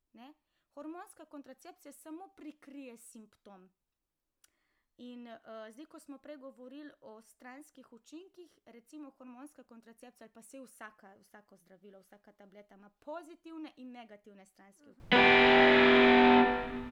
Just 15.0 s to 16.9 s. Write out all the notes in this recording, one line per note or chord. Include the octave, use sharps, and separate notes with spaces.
B3 G4